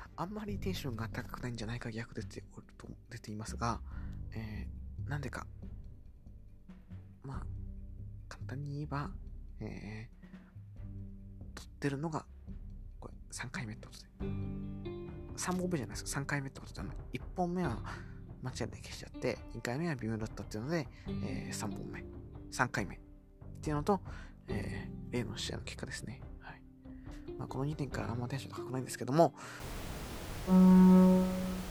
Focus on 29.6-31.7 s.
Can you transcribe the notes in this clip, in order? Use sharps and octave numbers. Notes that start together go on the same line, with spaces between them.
F#3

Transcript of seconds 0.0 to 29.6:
あんまりテンションが高くないんじゃないか逆出ておると出ていますが、えーなんでか、まあ、簡単に言えば、えー撮ってるのが、これ3回目ってことで。3本目じゃないですか3回目ってことで、あの1本目は 間違いで消しちゃって、2回目は微妙だったっていうので、え3本目、3回目っ ていうのと、えー例の試合の結果ですね。はい。まあ、この2点からあんまテンション高くないんですけども、